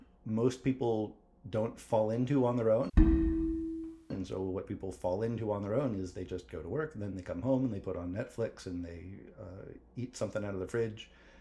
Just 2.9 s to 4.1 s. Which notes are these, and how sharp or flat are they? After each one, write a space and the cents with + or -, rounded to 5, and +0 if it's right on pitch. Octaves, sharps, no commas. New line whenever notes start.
E4 -25